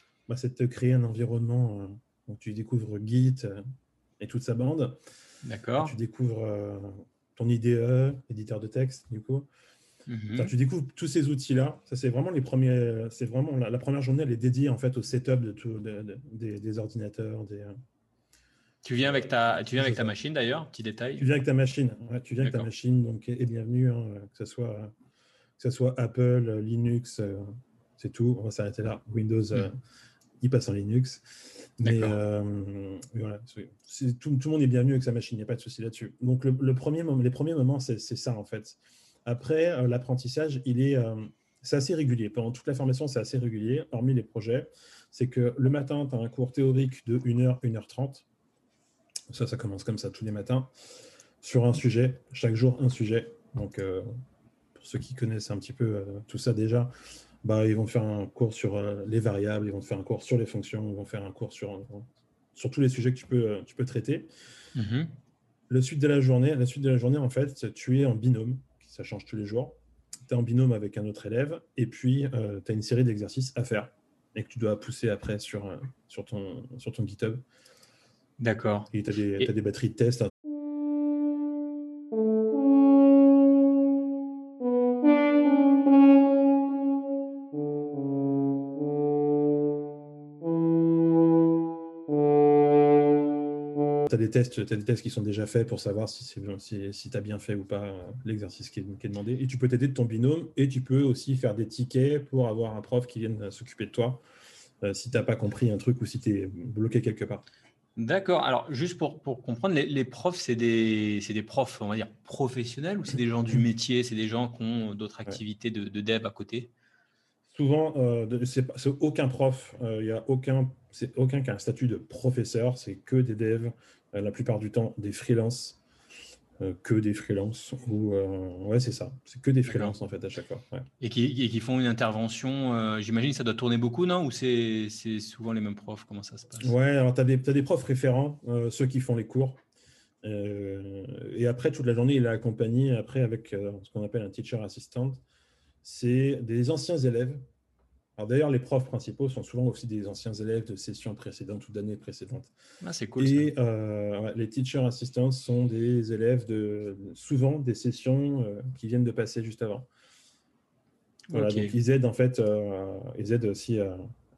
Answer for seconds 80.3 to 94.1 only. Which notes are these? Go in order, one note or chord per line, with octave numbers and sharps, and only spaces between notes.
D4
A3
C#4
B3
D4
C#4
C#4
C#4
C#4
D3
C#3
D3
E3
D3
D3